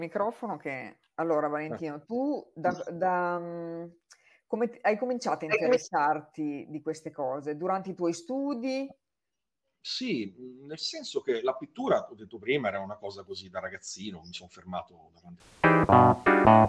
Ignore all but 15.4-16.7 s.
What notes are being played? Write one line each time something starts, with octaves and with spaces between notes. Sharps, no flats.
E3 D#4 G4 G#4 C5 D5
G2 B2
G3 D4 D#4 F4 F#4 G#4
A2 D4 D#5 F#5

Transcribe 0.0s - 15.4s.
microfono che allora, Valentino, tu da, da, mm, come hai cominciato a interessarti di queste cose? Durante i tuoi studi? Sì, nel senso che la pittura, ho detto prima, era una cosa così da ragazzino, mi sono fermato davanti